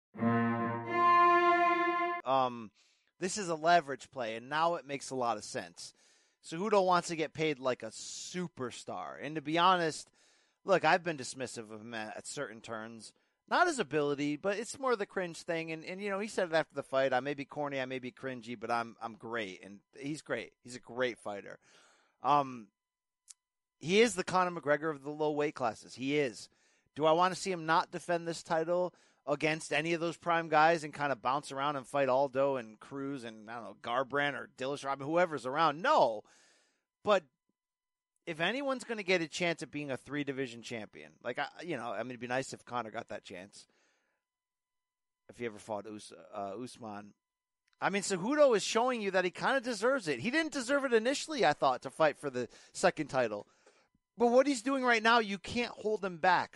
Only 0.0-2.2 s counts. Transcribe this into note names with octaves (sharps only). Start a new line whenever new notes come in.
A#2
F4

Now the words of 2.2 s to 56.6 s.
Um, this is a leverage play, and now it makes a lot of sense." Cejudo wants to get paid like a superstar, and to be honest look, I've been dismissive of him at, at certain turns. Not his ability, but it's more the cringe thing. And, and you know, he said it after the fight. I may be corny, I may be cringy, but I'm I'm great, and he's great. He's a great fighter. Um, he is the Conor McGregor of the low weight classes. He is. Do I want to see him not defend this title against any of those prime guys and kind of bounce around and fight Aldo and Cruz and I don't know Garbrandt or Dillish Robin, whoever's around? No, but if anyone's going to get a chance at being a three division champion, like I, you know, I mean, it'd be nice if Conor got that chance. If he ever fought Us, uh, Usman, I mean, Cejudo is showing you that he kind of deserves it. He didn't deserve it initially, I thought, to fight for the second title, but what he's doing right now, you can't hold him back.